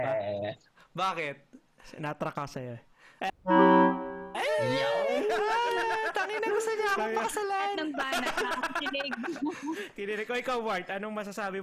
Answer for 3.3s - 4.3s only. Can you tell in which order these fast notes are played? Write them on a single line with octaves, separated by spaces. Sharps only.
F#3 E4 C4 G4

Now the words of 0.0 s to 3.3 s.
ba? Bakit? Natrack ka sa'yo. Eh!